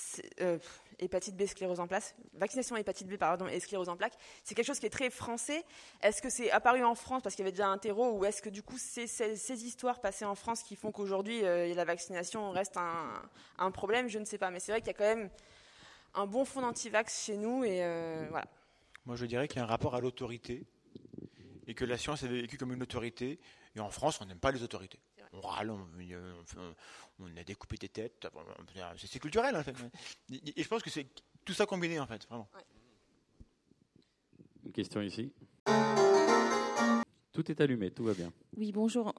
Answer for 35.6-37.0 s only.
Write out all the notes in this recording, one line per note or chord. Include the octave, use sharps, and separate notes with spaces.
C#3 G#3 A3
G3 F4 E5
D#4 E4
A#3 C4 D4 F4 A4 A#4
G#4 C5
A#3 C#4 A#4 D5